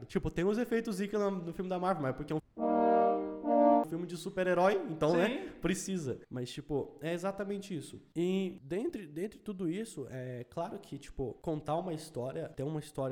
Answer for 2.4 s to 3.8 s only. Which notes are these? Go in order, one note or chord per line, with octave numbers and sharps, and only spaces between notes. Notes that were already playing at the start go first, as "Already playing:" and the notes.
G3 A#3 D#4
A#3 D4 D#4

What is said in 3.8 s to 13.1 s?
filme de super-herói, então, Sim. né? Precisa. Mas, tipo, é exatamente isso. E dentre, dentre tudo isso, é claro que, tipo, contar uma história, ter uma história,